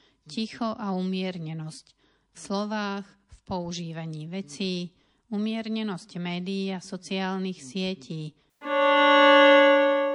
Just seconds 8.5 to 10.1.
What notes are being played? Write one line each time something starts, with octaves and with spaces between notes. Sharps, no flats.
D4 C#5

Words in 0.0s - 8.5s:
Ticho a umiernenosť v slovách, v používaní vecí, umiernenosť médií a sociálnych sietí